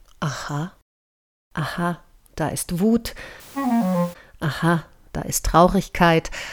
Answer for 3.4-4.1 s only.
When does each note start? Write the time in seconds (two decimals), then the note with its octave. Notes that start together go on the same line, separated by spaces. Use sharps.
3.57 C#4
3.65 B3
3.70 A#3
3.82 F#3
3.94 F3